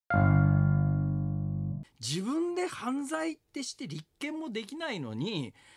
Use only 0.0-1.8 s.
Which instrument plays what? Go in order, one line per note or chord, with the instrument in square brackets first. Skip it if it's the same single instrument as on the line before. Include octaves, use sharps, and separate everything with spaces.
[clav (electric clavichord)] G1 F5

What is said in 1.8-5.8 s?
自分で犯罪ってして立件もできないのに